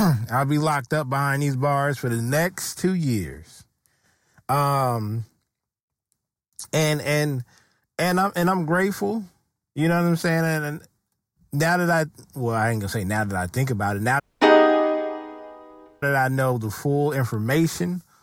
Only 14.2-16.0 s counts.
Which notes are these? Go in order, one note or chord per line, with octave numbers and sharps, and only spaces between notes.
B3 D#4 G4 G#4 D#5 F#5